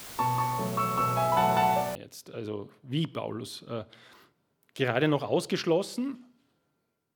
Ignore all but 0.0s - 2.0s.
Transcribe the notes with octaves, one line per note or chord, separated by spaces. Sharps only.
B2 A5 C#6
A5 C#6
F#3 A3
C#6 E6
B2 C#6 E6
E5 G#5
B5
F#3 A3 F#5 A5
F#5 A5
D5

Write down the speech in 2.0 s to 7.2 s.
jetzt? Also wie Paulus? Äh, gerade noch ausgeschlossen